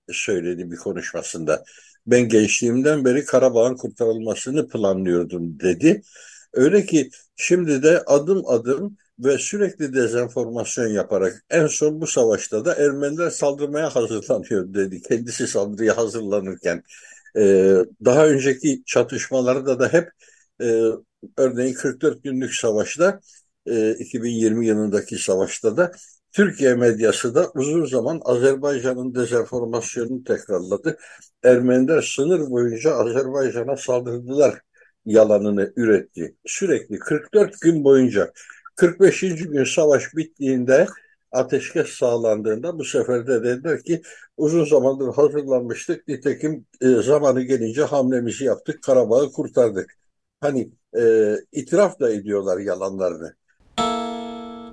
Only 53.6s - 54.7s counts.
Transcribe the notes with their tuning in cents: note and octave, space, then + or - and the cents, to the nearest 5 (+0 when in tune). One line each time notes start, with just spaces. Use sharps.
A#3 +10 E4 +0 A4 +0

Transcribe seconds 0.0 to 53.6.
söyledi bir konuşmasında. Ben gençliğimden beri Karabağ'ın kurtarılmasını planlıyordum dedi. Öyle ki şimdi de adım adım ve sürekli dezenformasyon yaparak en son bu savaşta da Ermeniler saldırmaya hazırlanıyor dedi. Kendisi saldırıya hazırlanırken. Ee, daha önceki çatışmalarda da hep e, örneğin 44 günlük savaşta e, 2020 yılındaki savaşta da Türkiye medyası da uzun zaman Azerbaycan'ın dezenformasyonunu tekrarladı. Ermeniler sınır boyunca Azerbaycan'a saldırdılar yalanını üretti. Sürekli 44 gün boyunca 45. gün savaş bittiğinde ateşkes sağlandığında bu sefer de dediler ki uzun zamandır hazırlanmıştık. Nitekim e, zamanı gelince hamlemizi yaptık. Karabağ'ı kurtardık. Hani e, itiraf da ediyorlar yalanlarını.